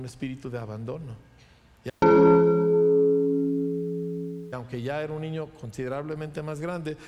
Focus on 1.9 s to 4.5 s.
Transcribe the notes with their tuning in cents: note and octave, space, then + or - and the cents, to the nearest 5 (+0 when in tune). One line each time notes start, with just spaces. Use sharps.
F3 -45 C#4 +0 G#4 +35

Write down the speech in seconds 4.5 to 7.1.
aunque ya era un niño considerablemente más grande,